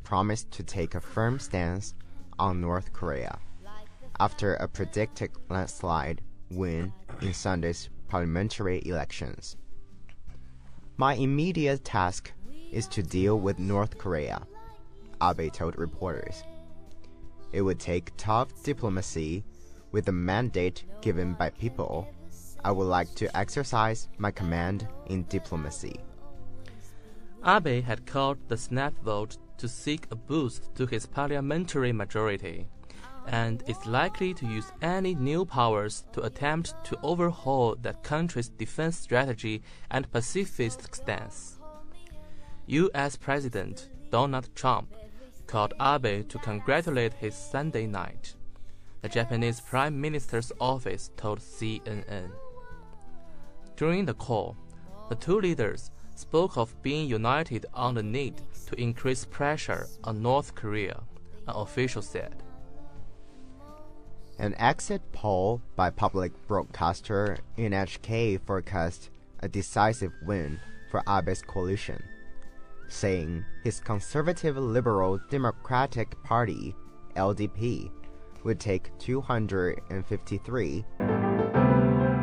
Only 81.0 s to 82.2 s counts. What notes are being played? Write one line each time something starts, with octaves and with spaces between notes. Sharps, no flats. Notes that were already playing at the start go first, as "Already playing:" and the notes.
Already playing: A1 G2 E3 B3
A4
G4
A4
D2 C3 G3 B3 A4
B4
C5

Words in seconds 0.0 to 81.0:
promised to take a firm stance on North Korea after a predicted landslide win in Sunday's parliamentary elections. My immediate task is to deal with North Korea, Abe told reporters. It would take tough diplomacy with the mandate given by people. I would like to exercise my command in diplomacy. Abe had called the snap vote to seek a boost to his parliamentary majority, and is likely to use any new powers to attempt to overhaul that country's defense strategy and pacifist stance. U.S. President Donald Trump called Abe to congratulate his Sunday night. The Japanese Prime Minister's office told CNN. During the call, the two leaders spoke of being united on the need to increase pressure on North Korea, an official said. An exit poll by public broadcaster NHK forecast a decisive win for Abe's coalition, saying his conservative liberal Democratic Party, LDP, would take 253